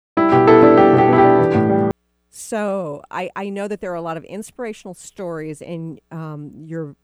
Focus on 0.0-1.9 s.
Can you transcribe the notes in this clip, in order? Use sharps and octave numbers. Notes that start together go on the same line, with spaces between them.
G3 E4
B2 G4
B3 E4 A4
D4 E4
G3 G4
B2
G4
B3 E4
G4
D4
E3
A2
G3